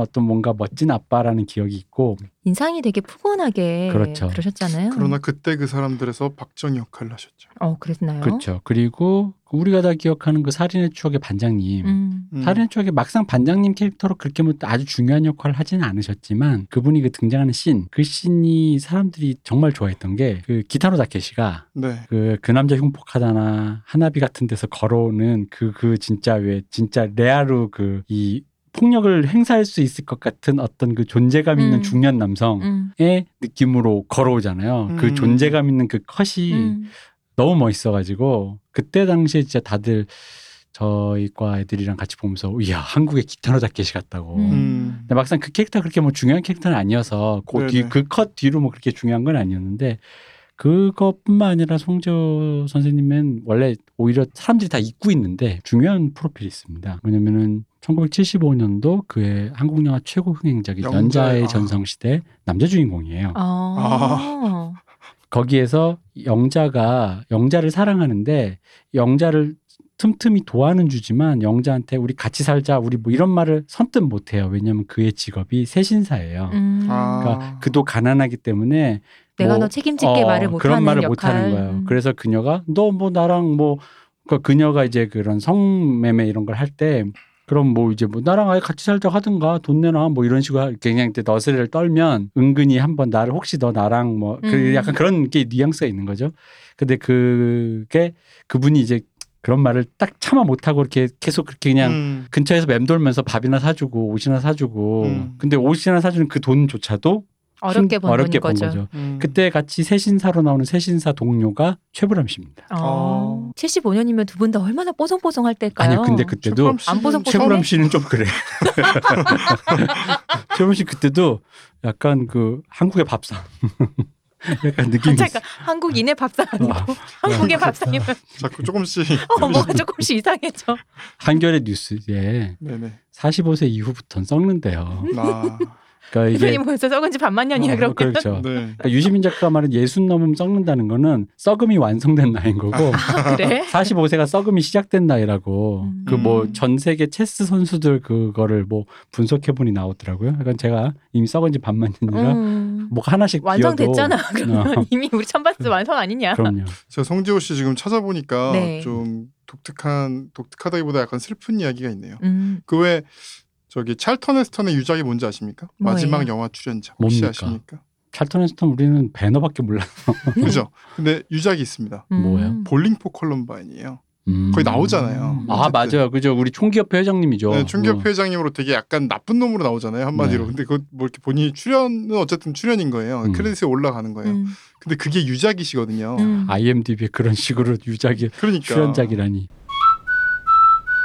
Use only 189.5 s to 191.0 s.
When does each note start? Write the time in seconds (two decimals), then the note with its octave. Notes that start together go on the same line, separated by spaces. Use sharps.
189.69 C#6
189.81 E6
190.07 F#6
190.46 E6
190.87 F#6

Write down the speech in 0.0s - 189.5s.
어떤 뭔가 멋진 아빠라는 기억이 있고 인상이 되게 푸근하게 그렇죠. 그러셨잖아요. 그러나 그때 그 사람들에서 박정희 역할을 하셨죠. 어, 그랬나요? 그렇죠. 그리고 우리가 다 기억하는 그 살인의 추억의 반장님. 음. 음. 살인의 추억에 막상 반장님 캐릭터로 그렇게 뭐 아주 중요한 역할을 하지는 않으셨지만 그분이 그 등장하는 씬, 그 씬이 사람들이 정말 좋아했던 게 그 기타노 다케시가 네. 그, 그 남자 흉폭하다나 하나비 같은 데서 걸어오는 그, 그 진짜 왜 진짜 레아로 그이 폭력을 행사할 수 있을 것 같은 어떤 그 존재감 있는 음. 중년 남성의 음. 느낌으로 걸어오잖아요. 그 음. 존재감 있는 그 컷이 음. 너무 멋있어가지고 그때 당시에 진짜 다들 저희 과 애들이랑 같이 보면서 이야 한국의 기타노 다케시 같다고. 음. 음. 근데 막상 그 캐릭터 그렇게 뭐 중요한 캐릭터는 아니어서 네네. 그컷 뒤로 뭐 그렇게 중요한 건 아니었는데 그것뿐만 아니라 송재호 선생님은 원래 오히려 사람들이 다 잊고 있는데 중요한 프로필이 있습니다. 왜냐면은 1975년도 그의 한국 영화 최고 흥행작이 영자의- 연자의 아. 전성시대 남자 주인공이에요. 아. 거기에서 영자가 영자를 사랑하는데 영자를 틈틈이 도와는 주지만 영자한테 우리 같이 살자 우리 뭐 이런 말을 선뜻 못해요. 왜냐하면 그의 직업이 세신사예요. 음. 아. 그러니까 그도 가난하기 때문에 내가 뭐, 너 책임질게 어, 말을 못하는 그런 말을 역할. 못하는 거예요. 음. 그래서 그녀가 너 뭐 나랑 뭐 그러니까 그녀가 이제 그런 성매매 이런 걸 할 때 그럼 뭐 이제 뭐 나랑 아예 같이 살자 하든가 돈 내놔 뭐 이런 식으로 이제 너스레를 떨면 은근히 한번 나를 혹시 너 나랑 뭐그 음. 약간 그런 게 뉘앙스가 있는 거죠. 근데 그게 그분이 이제 그런 말을 딱 참아 못하고 이렇게 계속 그렇게 그냥 음. 근처에서 맴돌면서 밥이나 사주고 옷이나 사주고 음. 근데 옷이나 사주는 그 돈조차도 어렵게 힘- 번 어렵게 돈인 번 거죠. 음. 그때 같이 세신사로 나오는 세신사 동료가 최불암 씨입니다. 어. 75년이면 두 분 다 얼마나 뽀송뽀송할 때일까요? 아니 근데 그때도 최불암 씨는 안 보석- 최불암 씨는 좀 그래. 최불암 씨 그때도 약간 그 한국의 밥상. 약간 느낌이 있어. 잠깐 한국인의 밥상 아니고 한국의 밥상이면 자꾸 조금씩 어, 뭐가 조금씩 이상해져. 한겨레 뉴스에 네네. 45세 이후부터는 썩는데요. 나 그러니까 이게 대표님 벌써 썩은 지 반만 년이야 어, 그러면. 그렇죠. 네. 그러니까 유시민 작가 말은 예순 넘으면 썩는다는 거는 썩음이 완성된 나이인 거고 아, 그래? 45세가 썩음이 시작된 나이라고 음. 그뭐 음. 전 세계 체스 선수들 그거를 뭐 분석해 보니 나오더라고요. 그러니까 제가 이미 썩은 지 반만 년이라 음. 뭐가 하나씩 완성됐잖아. 그러면 어. 이미 우리 천바스 완성 아니냐? 그럼요. 제가 송지호 씨 지금 찾아보니까 네. 좀 독특한 독특하다기보다 약간 슬픈 이야기가 있네요. 음. 그외 저기 찰턴 헤스턴의 유작이 뭔지 아십니까? 뭐예요? 마지막 영화 출연자 혹시 뭡니까? 아십니까? 찰턴 헤스턴 우리는 벤허밖에 몰라. 그죠? 근데 유작이 있습니다. 뭐예요? Bowling for Columbine이에요. 음. 거의 나오잖아요. 아 어쨌든. 맞아요, 그죠. 우리 총기협회 회장님이죠. 네, 충격 어. 회장님으로 되게 약간 나쁜 놈으로 나오잖아요 한마디로. 네. 근데 그뭐 이렇게 본인이 출연은 어쨌든 출연인 거예요. 음. 크레딧에 올라가는 거예요. 음. 근데 그게 유작이시거든요. 음. IMDb에 그런 식으로 유작이 그러니까 출연작이라니.